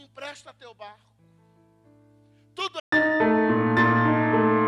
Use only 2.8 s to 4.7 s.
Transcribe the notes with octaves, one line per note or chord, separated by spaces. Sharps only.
D#4 A6
A3
A#2
A#2 A6
D#4
A3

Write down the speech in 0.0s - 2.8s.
empresta teu barco. Todo